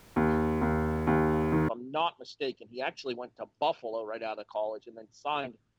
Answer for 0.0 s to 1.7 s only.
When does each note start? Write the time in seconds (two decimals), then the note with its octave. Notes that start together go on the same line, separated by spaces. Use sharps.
0.16 D#2
0.61 D#2
1.07 D#2
1.52 D#3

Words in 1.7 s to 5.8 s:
I'm not mistaken, he actually went to Buffalo right out of college and then signed